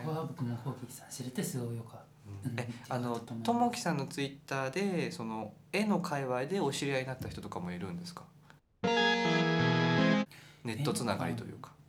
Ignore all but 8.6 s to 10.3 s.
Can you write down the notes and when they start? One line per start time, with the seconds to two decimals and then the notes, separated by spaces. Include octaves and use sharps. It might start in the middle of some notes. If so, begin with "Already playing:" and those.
8.84 F#3 A#3 A#5
8.97 G#4 G#5
9.25 E3 G#4
9.59 B2
9.98 G#3 C4